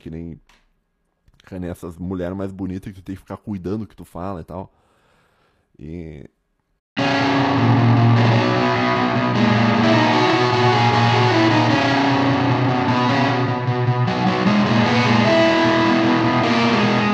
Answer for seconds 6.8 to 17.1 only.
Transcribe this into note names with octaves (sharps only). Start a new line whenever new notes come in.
B2 C#4
B2
B2
A#2
A#2
A#2
B2 F#3
G#3
B2 F#3
B2
B2
B2
B2
A#2 G#3
A#2
A#2
E4
B2 D#4
B2 F#4
E4
B2 F#4
A#2 F#4
A#2 G#4
A#2 G#4
A#2 F#4
A#2 E4
A#2 D#4
B2 C#4
B2
B2
B2
B2
B2
B2 B3
B2 C#4
B2
B2
B2
B2
B2 F#3
B2 F#3
B2 G#3
A#2 G#3
A#2 B3
A#2 G#3
B2 E4
B2
B2
B2
B2
B2
B2 A#3
B2
G#3
B2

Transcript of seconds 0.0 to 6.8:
que nem... Que nem essas mulheres mais bonitas que tu tem que ficar cuidando do que tu fala e tal. E...